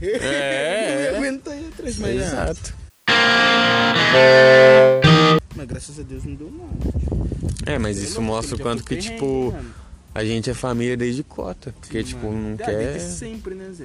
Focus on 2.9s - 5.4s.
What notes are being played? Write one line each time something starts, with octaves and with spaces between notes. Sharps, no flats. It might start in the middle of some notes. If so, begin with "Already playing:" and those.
A#3 C4
E3 G#3
C3 A3
D#3 E3 G4 D#5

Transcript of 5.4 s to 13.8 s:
mas graças a Deus não deu nada. É, mas isso mostra o quanto que, tipo, mano. A gente é família desde cota. Porque, Sim, tipo, mano. não Ah, quer. desde sempre, né, Zé?